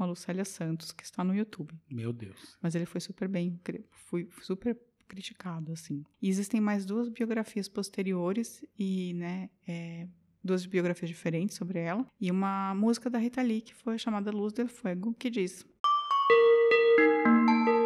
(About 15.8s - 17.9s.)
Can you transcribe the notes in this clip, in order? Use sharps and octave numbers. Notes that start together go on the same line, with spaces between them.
D6
C#6
A#4
A#4
D#4
A#3
A5
A#4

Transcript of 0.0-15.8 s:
a Lucélia Santos, que está no YouTube. Meu Deus. Mas ele foi super bem, foi super criticado, assim. E existem mais duas biografias posteriores e, né, é, duas biografias diferentes sobre ela. E uma música da Rita Lee, que foi chamada Luz del Fuego, que diz...